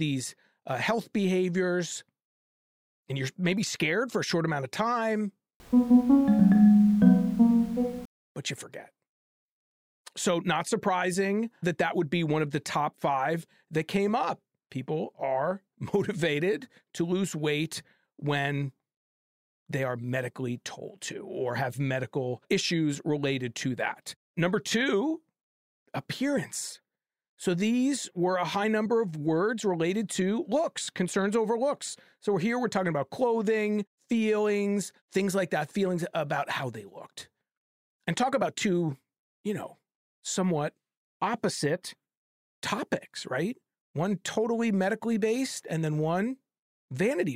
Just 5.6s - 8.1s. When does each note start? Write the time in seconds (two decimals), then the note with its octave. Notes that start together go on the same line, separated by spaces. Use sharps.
5.73 B3
5.90 B3
6.09 C#4
6.28 G#3
6.39 F#3
6.52 G#3
7.02 F#3 B3
7.39 A#3
7.77 B3